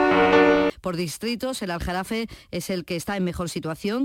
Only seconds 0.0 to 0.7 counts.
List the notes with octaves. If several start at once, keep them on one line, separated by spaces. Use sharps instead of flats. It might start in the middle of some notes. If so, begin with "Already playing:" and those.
Already playing: D4 F#4 A#4
F#2
D4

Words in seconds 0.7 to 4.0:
Por distritos, el Aljarafe es el que está en mejor situación.